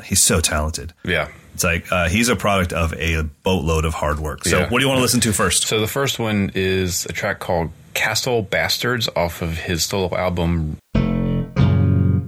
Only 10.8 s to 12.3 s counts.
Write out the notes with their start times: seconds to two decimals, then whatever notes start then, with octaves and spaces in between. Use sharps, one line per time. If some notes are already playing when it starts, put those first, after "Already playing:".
10.94 F1 A3
11.56 F#2 A#2 C#3 F3